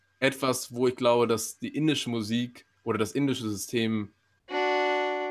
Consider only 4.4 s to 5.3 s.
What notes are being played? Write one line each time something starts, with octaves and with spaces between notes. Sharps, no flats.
D4 F#4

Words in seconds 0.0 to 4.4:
etwas, wo ich glaube, dass die indische Musik oder das indische System